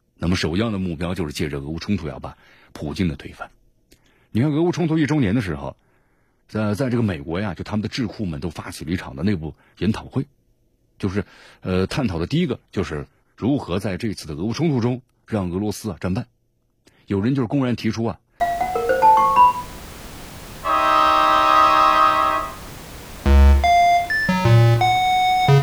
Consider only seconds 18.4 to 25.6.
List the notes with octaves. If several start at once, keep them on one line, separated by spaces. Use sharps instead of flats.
F5
F#5
A#4
C5
A5
C#6
B5
D#4 G4 C#5 E5 C6 D#6
C#2
F5
A6
F#3
A#2
F#5
C#3